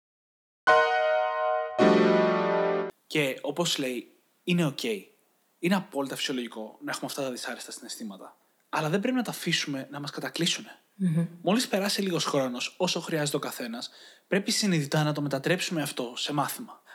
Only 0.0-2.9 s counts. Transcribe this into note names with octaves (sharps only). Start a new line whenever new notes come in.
A#4 D#5 F#5 C6 F#6
F3 G3 A3 D4 F#4 D#5